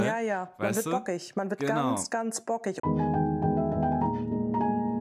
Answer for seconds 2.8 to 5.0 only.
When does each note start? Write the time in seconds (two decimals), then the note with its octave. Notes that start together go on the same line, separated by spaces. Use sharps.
2.83 E2 D#3 G#3 B5
2.99 G#5
3.13 E2 D#3 G#3 G5
3.42 E2 D#3 G#3 G5
3.57 E5
3.72 E2 D#3 G#3 E5
3.82 G5
3.92 G#5
4.01 A#2 G#3 A#5
4.31 A#2 G#3
4.54 A#5
4.60 A#2 G#3 G#5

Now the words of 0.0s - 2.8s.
Ja, ja, man wird du? bockig. Man wird Genau. ganz, ganz bockig.